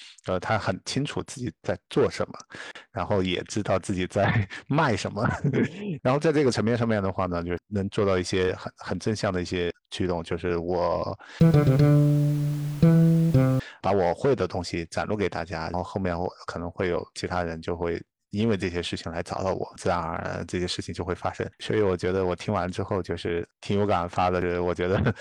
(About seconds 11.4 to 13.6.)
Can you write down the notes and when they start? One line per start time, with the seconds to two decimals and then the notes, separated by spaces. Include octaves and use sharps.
11.41 E3
11.54 D3
11.67 C3
11.79 D3
12.82 E3
13.34 C3